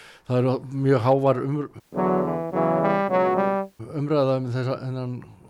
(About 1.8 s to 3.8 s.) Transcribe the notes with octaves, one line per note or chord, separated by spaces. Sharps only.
E2 D3 F#3
E3
E2 C#3 E3 F#3
G3
C#2 B2 F#3
G3